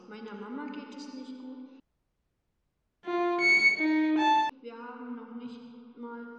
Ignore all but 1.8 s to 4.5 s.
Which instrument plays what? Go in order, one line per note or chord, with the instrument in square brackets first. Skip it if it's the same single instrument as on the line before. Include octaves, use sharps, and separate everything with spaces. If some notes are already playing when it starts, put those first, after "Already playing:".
[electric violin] F4
C#7
D#4
A5